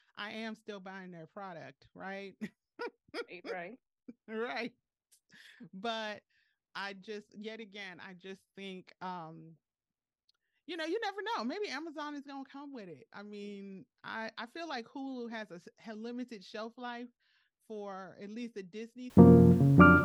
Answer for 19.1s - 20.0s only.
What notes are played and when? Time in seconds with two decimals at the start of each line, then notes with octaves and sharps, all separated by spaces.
19.17 F#2 C3 F3 A#3
19.60 C#3
19.78 F2 F#3 D4 D6 F6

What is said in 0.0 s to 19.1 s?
I am still buying their product, right? right. right. But I just, yet again, I just think um you know, you never know. Maybe Amazon is going to come with it. I mean, I I feel like Hulu has a, a limited shelf life for at least the Disney